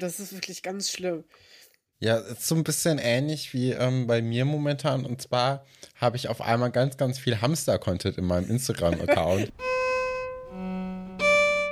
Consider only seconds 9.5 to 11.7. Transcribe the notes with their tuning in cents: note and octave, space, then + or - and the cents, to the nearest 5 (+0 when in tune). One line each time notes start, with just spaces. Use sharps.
C5 -35
F#3 +10
D5 -5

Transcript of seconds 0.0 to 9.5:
Das ist wirklich ganz schlimm. Ja, ist so ein bisschen ähnlich wie ähm, bei mir momentan. Und zwar habe ich auf einmal ganz, ganz viel Hamster-Content in meinem Instagram-Account.